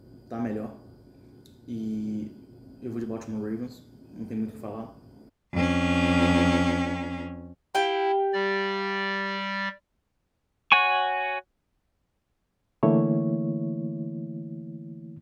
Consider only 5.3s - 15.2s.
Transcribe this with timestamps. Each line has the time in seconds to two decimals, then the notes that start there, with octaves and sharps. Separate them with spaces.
5.53 F2 C#4
7.75 E4 G4 F5 G5
8.33 G3 D5
10.72 F#4 C#5 F#5 G#5 C#6
12.83 D3 E3 A3 A#3 E4 C#5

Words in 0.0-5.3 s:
tá melhor. E eu vou de Baltimore Ravens, não tem muito o que falar.